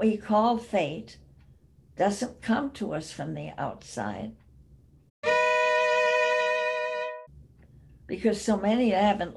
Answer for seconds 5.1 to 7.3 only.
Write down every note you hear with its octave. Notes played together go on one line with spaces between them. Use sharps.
B4 D#5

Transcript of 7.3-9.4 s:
Because so many haven't